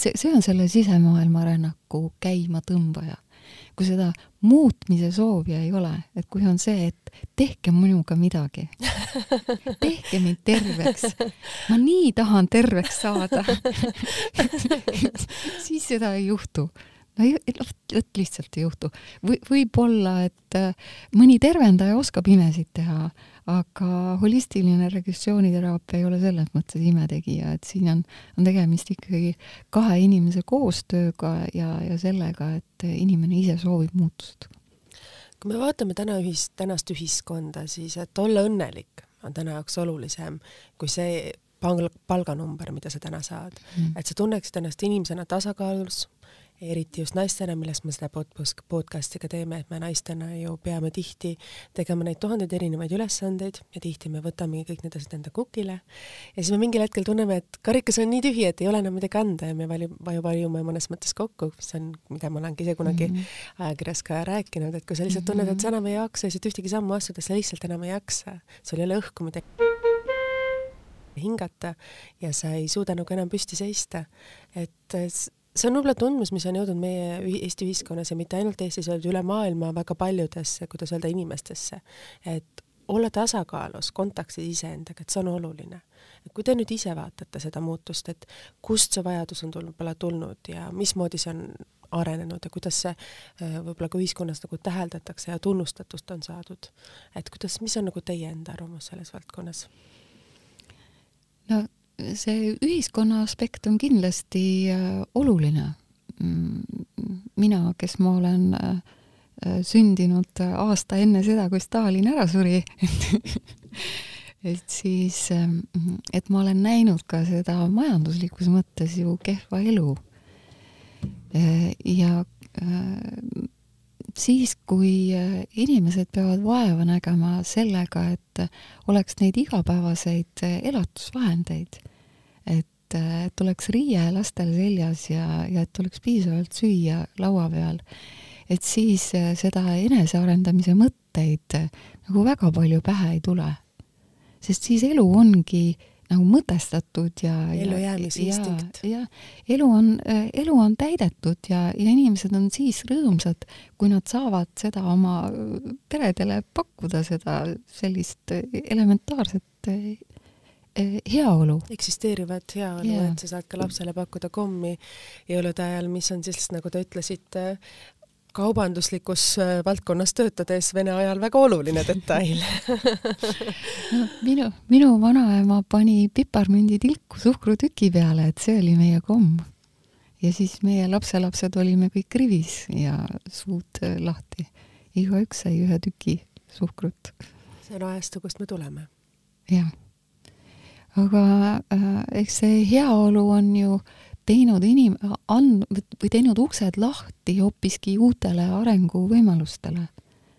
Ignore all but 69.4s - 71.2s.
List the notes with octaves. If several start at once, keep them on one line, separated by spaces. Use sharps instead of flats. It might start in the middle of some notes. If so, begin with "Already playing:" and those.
A#4
A#4
C5